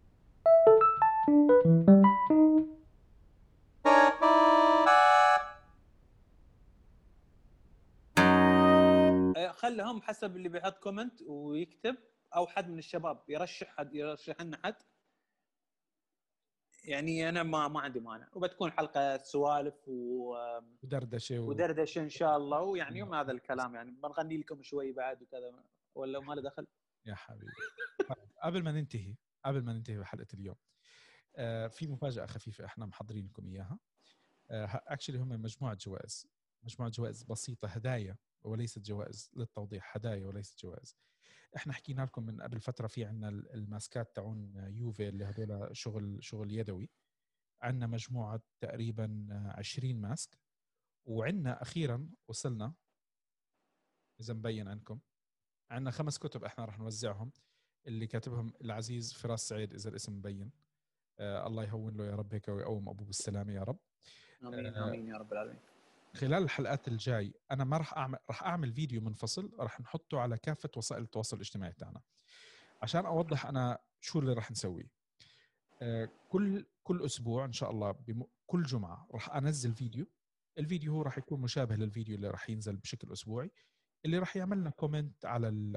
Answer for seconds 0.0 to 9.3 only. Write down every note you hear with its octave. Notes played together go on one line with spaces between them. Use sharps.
E5
A4
E6
A5
D4
B4
E3
G3
B5
D#4
D4 D#4 A#4 C#5 G#5 A#5
D#4 E4 D5
D5 F#5 G#5 E6
F#2 D#4 D#5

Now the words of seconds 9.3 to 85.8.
خلهم حسب اللي بيحط comment ويكتب أو حد من الشباب يرشح حد يرشح لنا حد. يعني أنا ما ما عندي مانع. وبتكون حلقة سوالف و ودردشة و... ودردشة إن شاء الله. ويعني يوم هذا الكلام يعني. بنغني لكم شوي بعد وكذا. ولا ما له دخل؟ يا حبيبي. طيب، قبل ما ننتهي قبل ما ننتهي بحلقة اليوم آه في مفاجأة خفيفة إحنا محضرين لكم اياها اكشلي آه هم مجموعة جوائز. مجموعة جوائز بسيطة هدايا. وليست جوائز للتوضيح هدايا وليست جوائز. إحنا حكينا لكم من قبل فترة في عندنا الماسكات تاعون يوفي اللي هذول شغل شغل يدوي. عندنا مجموعة تقريبا 20 ماسك. وعندنا أخيرا وصلنا إذا مبين عندكم عندنا خمس كتب إحنا رح نوزعهم. اللي كاتبهم العزيز فراس سعيد إذا الاسم مبين. آه الله يهون له يا رب هيك ويقوم ابوه بالسلامة يا رب. آمين آمين يا رب العالمين. خلال الحلقات الجاي أنا ما راح اعمل راح أعمل فيديو منفصل راح نحطه على كافة وسائل التواصل الاجتماعي تاعنا عشان أوضح أنا شو اللي راح نسويه آه، كل كل أسبوع إن شاء الله بم... كل جمعة راح أنزل فيديو. الفيديو هو راح يكون مشابه للفيديو اللي راح ينزل بشكل أسبوعي اللي راح يعمل لنا comment على ال...